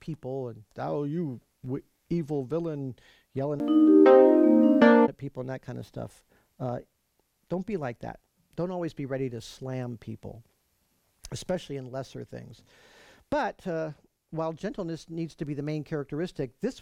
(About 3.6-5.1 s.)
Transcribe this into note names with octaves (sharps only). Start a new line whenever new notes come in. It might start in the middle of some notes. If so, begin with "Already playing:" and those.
Already playing: A#3 D4
D#4
G4
C4 D#4 C5
F4
A#3
D4
A#3 D4 C5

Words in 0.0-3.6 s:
people and, oh, you w- evil villain, yelling